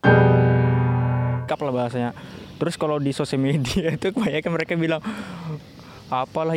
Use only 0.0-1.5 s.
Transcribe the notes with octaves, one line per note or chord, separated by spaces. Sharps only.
F2 B2 G3 B3 G#4 G6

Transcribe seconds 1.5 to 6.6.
up lah bahasanya. Terus kalau di sosial media itu kebanyakan mereka bilang apalah